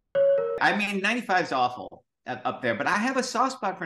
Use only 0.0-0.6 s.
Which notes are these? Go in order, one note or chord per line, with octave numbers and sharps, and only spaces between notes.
C#5
A#4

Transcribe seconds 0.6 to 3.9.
I mean, 95 is awful up up there, but I have a soft spot for